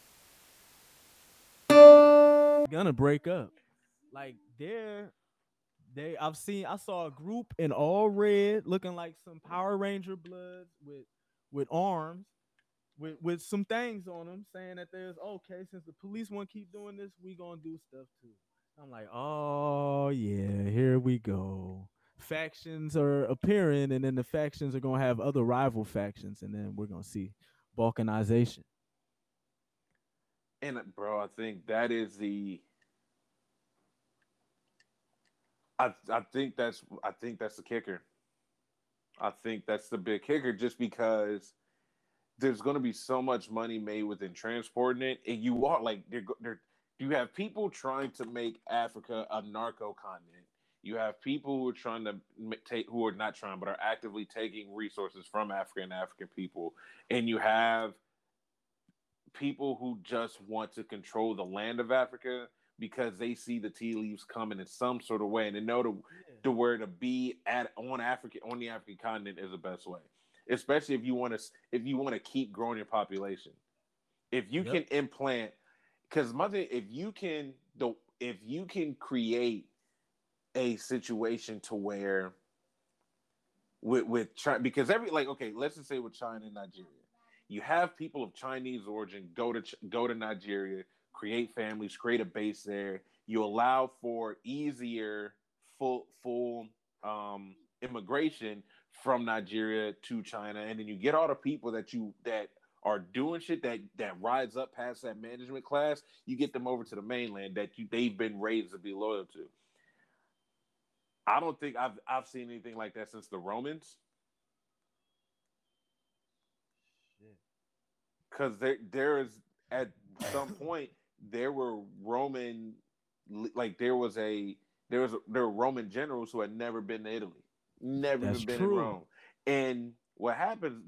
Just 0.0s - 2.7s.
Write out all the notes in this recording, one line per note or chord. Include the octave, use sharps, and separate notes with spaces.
D4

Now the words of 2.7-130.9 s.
gonna break up. Like they're they. I've seen. I saw a group in all red, looking like some Power Ranger bloods with with arms. With, with some things on them saying that there's okay since the police won't keep doing this we gonna do stuff too I'm like, oh yeah, here we go. factions are appearing, and then the factions are gonna have other rival factions, and then we're gonna see balkanization. And bro, I think that is the. I I think that's I think that's the kicker. I think that's the big kicker, just because there's going to be so much money made within transporting it, and you are like they're, they're you have people trying to make Africa a narco continent. You have people who are trying to take, who are not trying, but are actively taking resources from Africa and African people, and you have people who just want to control the land of Africa because they see the tea leaves coming in some sort of way, and they know the, yeah. the where to be at on Africa on the African continent is the best way especially if you want to if you want to keep growing your population. If you yep. can implant, because mother, if you can the if you can create a situation to where with with China, because every like okay, let's just say with China and Nigeria, you have people of Chinese origin go to go to Nigeria, create families, create a base there. You allow for easier full full um, immigration from Nigeria to China, and then you get all the people that you that are doing shit that that rides up past that management class. You get them over to the mainland that you they've been raised to be loyal to. I don't think I've I've seen anything like that since the Romans. Because there there is at some point there were Roman like there was a there was a, there were Roman generals who had never been to Italy never That's even been true. in Rome. And what happens,